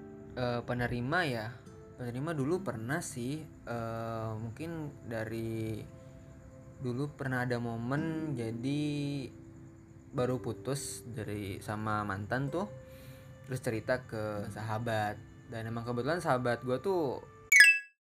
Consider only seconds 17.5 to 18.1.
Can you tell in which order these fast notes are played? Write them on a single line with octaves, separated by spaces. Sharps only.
C#7 B6 G#6 E7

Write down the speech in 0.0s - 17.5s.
e, penerima ya, penerima dulu pernah sih. E, mungkin dari dulu pernah ada momen jadi baru putus dari sama mantan tuh terus cerita ke sahabat dan emang kebetulan sahabat gue tuh